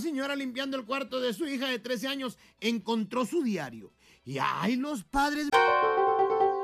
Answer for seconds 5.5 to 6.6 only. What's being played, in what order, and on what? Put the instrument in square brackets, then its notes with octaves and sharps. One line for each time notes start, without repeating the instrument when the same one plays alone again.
[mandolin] F#4 C5 G5 [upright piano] A#4
[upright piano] D5
A4
G4
A4
G4
A4
G4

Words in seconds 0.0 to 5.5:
señora limpiando el cuarto de su hija de 13 años encontró su diario. Y ay, los padres